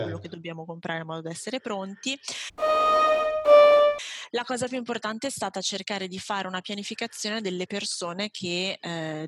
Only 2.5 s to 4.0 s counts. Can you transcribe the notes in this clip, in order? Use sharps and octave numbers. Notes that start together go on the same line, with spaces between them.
D#5
D5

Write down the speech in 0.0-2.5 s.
quello che certo. dobbiamo comprare in modo da essere pronti.